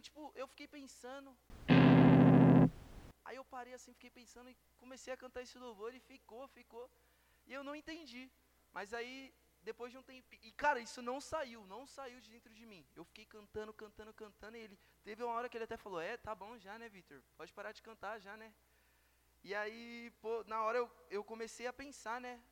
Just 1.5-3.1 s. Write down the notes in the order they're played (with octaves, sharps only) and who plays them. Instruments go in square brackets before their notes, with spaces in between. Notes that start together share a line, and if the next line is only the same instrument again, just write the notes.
[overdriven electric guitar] E2 C3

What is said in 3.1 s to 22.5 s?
Aí eu parei assim, fiquei pensando e comecei a cantar esse louvor e ficou, ficou. E eu não entendi. Mas aí depois de um tempo. E, cara, isso não saiu, não saiu de dentro de mim. Eu fiquei cantando, cantando, cantando. E ele. Teve uma hora que ele até falou: É, tá bom já, né, Vitor? Pode parar de cantar já, né? E aí, pô, na hora eu, eu comecei a pensar, né?